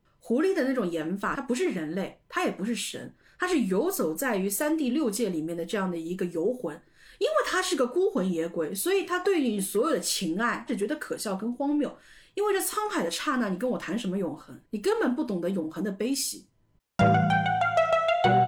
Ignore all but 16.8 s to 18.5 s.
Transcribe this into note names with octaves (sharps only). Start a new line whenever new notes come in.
A2 E3 G3 F5
F#5
G5
F#5
F5
E5
E5
F5
B2 G3 F#5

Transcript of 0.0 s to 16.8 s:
狐狸的那种演法，它不是人类，它也不是神，它是游走在于三地六界里面的这样的一个游魂。因为它是个孤魂野鬼，所以他对你所有的情爱只觉得可笑跟荒谬。因为这沧海的刹那，你跟我谈什么永恒？你根本不懂得永恒的悲喜。